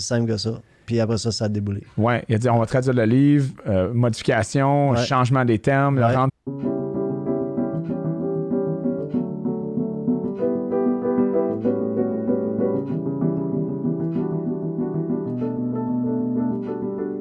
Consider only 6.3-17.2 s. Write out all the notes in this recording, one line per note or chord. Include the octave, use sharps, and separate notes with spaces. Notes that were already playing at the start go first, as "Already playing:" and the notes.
C#3
G3 C#4 E4 G4
C#3
G3 C#4 E4 G4
C#3
G3 C#4 E4 G4
C#3
G3 C#4 E4 G4
E3
G3 C#4 G4
E3
G3 C#4 G4
E3
G3 C#4 G4
E3
G3 C#4 G4
D3
F#3 A3
D3
F#3 A3
D3
F#3 A3
D3
F#3 A3
G3
B3 E4 G4 B4
G3
B3 E4 G4 B4
G3
B3 E4 G4 B4
G3
B3 E4 G4 B4
A2
G3 C#4 F#4 B4
A2
G3 C#4 F#4 B4
A2
G3 C#4 F#4 B4
A2
G3 C#4 F#4 B4
C#3
E3 G3
C#3
E3 G3
C#3
E3 G3
C#3
E3 G3
E3
G3 D4 F#4
E3
G3 D4 F#4
E3
G3 D4 F#4
E3
G3 D4 F#4
B2
A3 D4 A4
B2
A3 D4 A4
B2
A3 D4 A4
B2
A3 D4 A4
G3
D4 F#4 A4
G3
D4 F#4 A4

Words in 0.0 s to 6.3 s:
simple que ça. Puis après ça, ça a déboulé. Ouais, il a dit on va traduire le livre, euh, modification, Ouais. changement des termes, le rendre